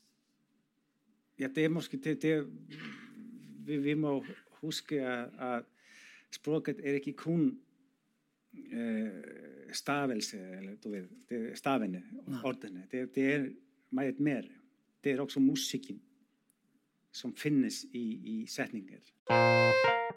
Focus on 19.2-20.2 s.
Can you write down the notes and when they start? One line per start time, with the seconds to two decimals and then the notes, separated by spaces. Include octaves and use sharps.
19.30 A#2 C5
19.84 A#4 F5